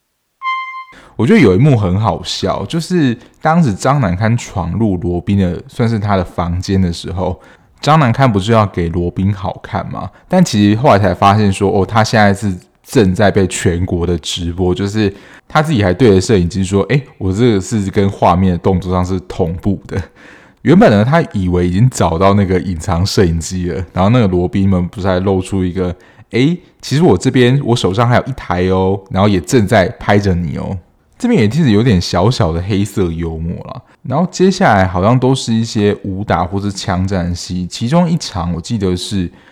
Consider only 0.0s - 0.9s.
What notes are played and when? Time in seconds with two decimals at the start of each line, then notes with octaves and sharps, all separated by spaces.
0.43 C6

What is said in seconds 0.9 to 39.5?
我觉得有一幕很好笑，就是当时张南堪闯入罗宾的，算是他的房间的时候。张南看不是要给罗宾好看吗？但其实后来才发现说，哦，他现在是正在被全国的直播，就是他自己还对着摄影机说：“诶，我这个是跟画面动作上是同步的。”原本呢，他以为已经找到那个隐藏摄影机了，然后那个罗宾们不是还露出一个：“诶，其实我这边我手上还有一台哦，然后也正在拍着你哦。”这边也其实有点小小的黑色幽默了，然后接下来好像都是一些武打或是枪战戏，其中一场我记得是